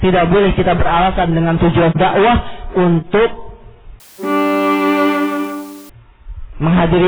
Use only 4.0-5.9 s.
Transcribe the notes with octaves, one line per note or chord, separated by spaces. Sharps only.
G3 D4